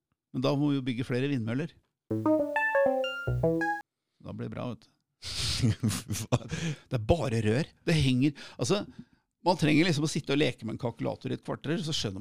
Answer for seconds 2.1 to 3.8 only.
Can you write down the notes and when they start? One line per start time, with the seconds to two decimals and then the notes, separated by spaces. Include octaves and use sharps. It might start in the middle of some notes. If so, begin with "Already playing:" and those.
2.11 A2
2.26 D#4
2.39 D4
2.56 A5
2.75 C#5
2.86 C4
3.04 F6
3.27 B1
3.43 E3
3.61 G#5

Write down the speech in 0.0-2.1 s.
Men da må vi jo bygge flere vindmøller.